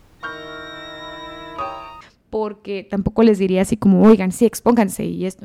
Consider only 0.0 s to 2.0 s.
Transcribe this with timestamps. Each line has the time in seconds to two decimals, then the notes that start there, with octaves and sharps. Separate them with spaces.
0.23 D#3 E4 C#6 F6 G6 A#6
1.58 C#5 G5 A#5 D#6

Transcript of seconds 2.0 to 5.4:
porque tampoco les diría así como, oigan, sí, expónganse y esto.